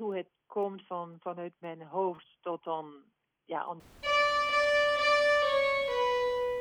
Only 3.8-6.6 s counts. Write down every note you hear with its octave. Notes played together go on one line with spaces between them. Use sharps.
D5
D5
D5
C#5
B4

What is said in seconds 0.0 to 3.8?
hoe het komt van, vanuit mijn hoofd tot dan ja, aan